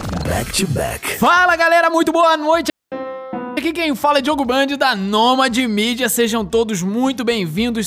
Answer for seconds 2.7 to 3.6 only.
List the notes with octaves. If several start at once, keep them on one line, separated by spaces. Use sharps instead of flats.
C4
B3